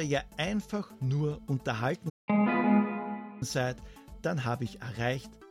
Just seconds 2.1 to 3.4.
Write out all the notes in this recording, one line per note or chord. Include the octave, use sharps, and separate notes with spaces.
G#3
B3 F4 B4
G#3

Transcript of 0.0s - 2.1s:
ihr einfach nur unterhalten